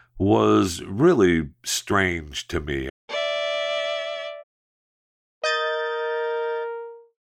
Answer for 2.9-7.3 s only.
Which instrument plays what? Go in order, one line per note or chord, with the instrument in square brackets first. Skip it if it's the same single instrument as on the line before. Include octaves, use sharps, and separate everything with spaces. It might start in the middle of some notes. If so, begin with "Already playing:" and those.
[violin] D5 E5
[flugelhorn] A#4 [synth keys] D#5 G6 A6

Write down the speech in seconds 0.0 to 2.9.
was really strange to me.